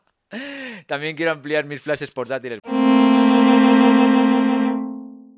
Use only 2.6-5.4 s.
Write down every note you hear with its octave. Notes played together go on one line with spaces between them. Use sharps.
A3 A#3 C4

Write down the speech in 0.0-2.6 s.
También quiero ampliar mis flashes portátiles.